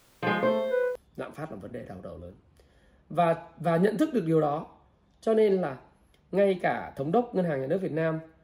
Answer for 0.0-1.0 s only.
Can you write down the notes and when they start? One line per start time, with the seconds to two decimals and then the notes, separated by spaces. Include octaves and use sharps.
0.23 F3 G#3
0.43 A3 C5
0.71 B4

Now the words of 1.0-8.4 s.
lạm phát là vấn đề đau đầu lớn. Và và nhận thức được điều đó, cho nên là ngay cả thống đốc ngân hàng nhà nước Việt Nam